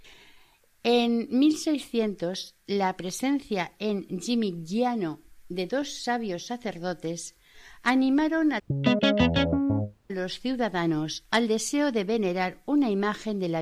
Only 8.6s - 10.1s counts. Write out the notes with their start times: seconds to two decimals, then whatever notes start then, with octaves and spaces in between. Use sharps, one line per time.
8.70 C#3
8.86 G#3 B3
9.03 G#3 C#4
9.20 E2 B3
9.36 E2 C#4
9.53 C#4
9.69 G#2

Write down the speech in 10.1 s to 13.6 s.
los ciudadanos al deseo de venerar una imagen de la